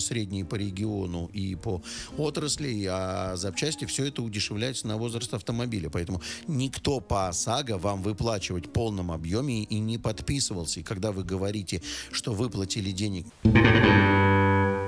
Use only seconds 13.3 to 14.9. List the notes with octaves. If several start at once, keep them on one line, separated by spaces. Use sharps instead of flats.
A2
A#2
A2
A2
G2